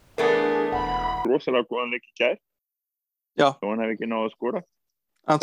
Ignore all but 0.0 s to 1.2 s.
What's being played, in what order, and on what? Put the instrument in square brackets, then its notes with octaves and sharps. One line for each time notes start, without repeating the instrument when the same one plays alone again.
[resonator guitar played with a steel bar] E3 A3 B3 [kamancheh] D4 G#4 [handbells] A#4
[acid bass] E1 [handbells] F#5 [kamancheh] B5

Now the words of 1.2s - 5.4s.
rosalega góðan leik í gæð og hann hefði ekki náðu að skora. Hann